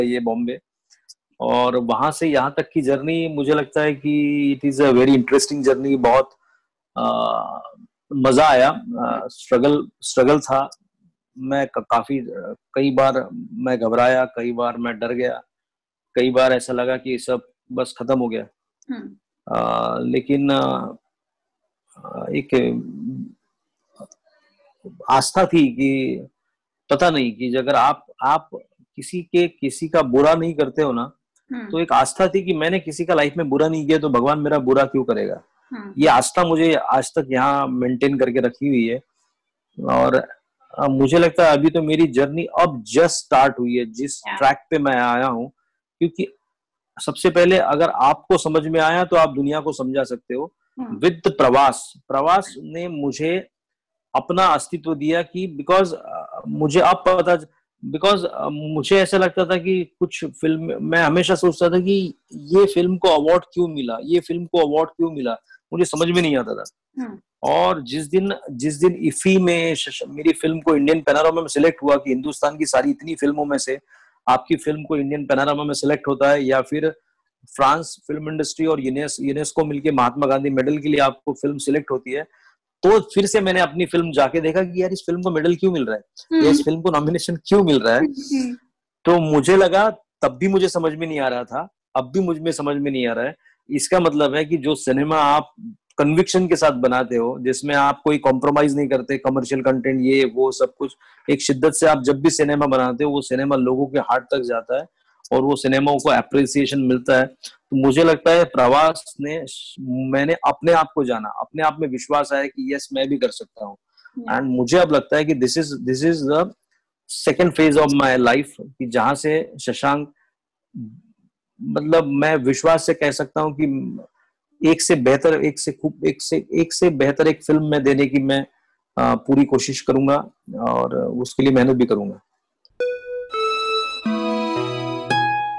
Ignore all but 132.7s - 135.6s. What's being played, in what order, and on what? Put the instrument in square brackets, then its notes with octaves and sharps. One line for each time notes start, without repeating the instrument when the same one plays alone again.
[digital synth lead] B4
[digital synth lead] A4 [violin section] E6
[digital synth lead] A3 [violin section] B3 E4 D#6
[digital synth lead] B2
[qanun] G#5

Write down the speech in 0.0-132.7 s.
है ये बॉम्बे। और वहाँ से यहाँ तक की जर्नी मुझे लगता है कि it is a very interesting journey बहुत आ, मज़ा आया स्ट्रगल स्ट्रगल था मैं काफ़ी कई बार मैं घबराया कई बार मैं डर गया कई बार ऐसा लगा कि सब बस खत्म हो गया हम्म। आ, लेकिन आ, एक आस्था थी कि पता नहीं कि अगर आप आप किसी के किसी का बुरा नहीं करते हो ना। तो एक आस्था थी कि मैंने किसी का लाइफ में बुरा नहीं किया तो भगवान मेरा बुरा क्यों करेगा? हम्म। ये आस्था मुझे आज तक यहाँ मेंटेन करके रखी हुई है। और मुझे लगता है अभी तो मेरी जर्नी अब जस्ट स्टार्ट हुई है जिस ट्रैक पे मैं आया हूँ। क्योंकि सबसे पहले अगर आपको समझ में आया तो आप दुनिया को समझा सकते हो। With hmm. प्रवास। प्रवास ने मुझे अपना अस्तित्व दिया कि बिकॉज़ मुझे अब पता बिकॉज़ मुझे ऐसा लगता था कि कुछ फ़िल्म मैं हमेशा सोचता था कि ये फ़िल्म को अवार्ड क्यों मिला? ये फ़िल्म को अवार्ड क्यों मिला? मुझे समझ में नहीं आता था। हम्म। और जिस दिन जिस दिन इफी में मेरी फ़िल्म को इंडियन पैनारोमा में सिलेक्ट हुआ कि हिंदुस्तान की सारी इतनी फ़िल्मों में से आपकी फ़िल्म को इंडियन पैनारामा में सिलेक्ट होता है या फिर फ्रांस फ़िल्म इंडस्ट्री और यूनेस्को मिलकर महात्मा गांधी मेडल के लिए आपको फ़िल्म सिलेक्ट होती है तो फिर से मैंने अपनी फ़िल्म जाके देखा कि यार इस फ़िल्म को मेडल क्यों मिल रहा है? या इस फ़िल्म को नॉमिनेशन क्यों मिल रहा है? हम्म। तो मुझे लगा तब भी मुझे समझ में नहीं आ रहा था अब भी मुझमें समझ में नहीं आ रहा है। इसका मतलब है कि जो सिनेमा आप कन्विक्शन के साथ बनाते हो जिसमें आप कोई कॉम्प्रोमाइज नहीं करते कमर्शियल कंटेंट ये वो सब कुछ एक शिद्दत से आप जब भी सिनेमा बनाते हो वो सिनेमा लोगों के हार्ट तक जाता है। और वो सिनेमा को अप्रिसिएशन मिलता है तो मुझे लगता है प्रवास ने मैंने अपने आप को जाना अपने आप में विश्वास आया कि यस मैं भी कर सकता हूँ एंड hmm. मुझे अब लगता है कि this is this is the second phase of my life कि जहाँ से शशांक मतलब मैं विश्वास से कह सकता हूँ कि एक से बेहतर एक से खूब एक से एक से बेहतर एक फ़िल्म में देने की मैं पूरी कोशिश करूँगा और उसके लिए मेहनत भी करूँगा